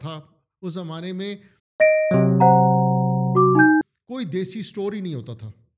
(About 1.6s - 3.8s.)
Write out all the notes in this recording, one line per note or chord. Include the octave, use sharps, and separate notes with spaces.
D#5 A#6 D7
C3 F#3
C5 F#5 A#5
F#4 D6
D#4 G#5 G6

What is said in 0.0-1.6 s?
تھا اس زمانے میں